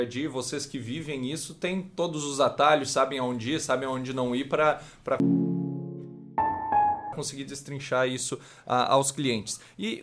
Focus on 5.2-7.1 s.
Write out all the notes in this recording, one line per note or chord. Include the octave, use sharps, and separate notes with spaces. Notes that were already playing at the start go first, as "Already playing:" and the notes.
Already playing: C#3 F3 A3 C#4
A5
G#5